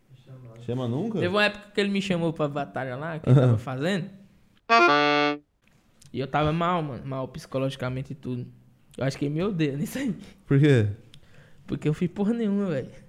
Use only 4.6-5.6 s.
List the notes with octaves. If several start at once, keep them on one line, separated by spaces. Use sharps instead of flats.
A#3
F4
D3